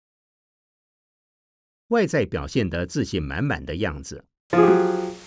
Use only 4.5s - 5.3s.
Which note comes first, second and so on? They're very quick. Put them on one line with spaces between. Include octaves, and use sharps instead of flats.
F3 G#4 G4 F#3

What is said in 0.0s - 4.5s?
外在表现的自信满满的样子，